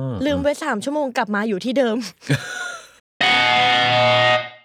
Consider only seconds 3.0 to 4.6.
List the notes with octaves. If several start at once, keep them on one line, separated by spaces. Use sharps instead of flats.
D#5 F#5